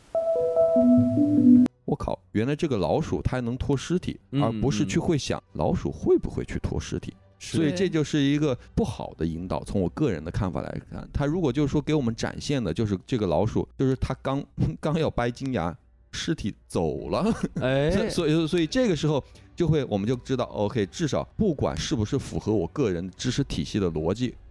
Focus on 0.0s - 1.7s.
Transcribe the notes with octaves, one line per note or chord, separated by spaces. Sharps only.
E5
B4
E5
B3
A2
D4
B3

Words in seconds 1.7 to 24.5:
我靠！原来这个老鼠它还能拖尸体，嗯而不是去嗯会想老鼠会不会去拖尸体。是所以这就是一个不好的引导。从我个人的看法来看，他如果就是说给我们展现的就是这个老鼠，就是他刚刚要掰金牙，尸体走了，哎，所所以所以这个时候 就会我们就知道，OK，至少不管是不是符合我个人知识体系的逻辑，